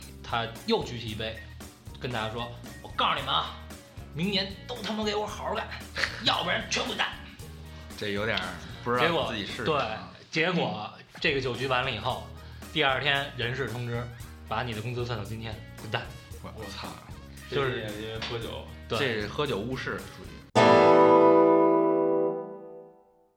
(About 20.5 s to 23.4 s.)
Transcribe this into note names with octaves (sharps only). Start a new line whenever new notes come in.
E3 G3 A3 B3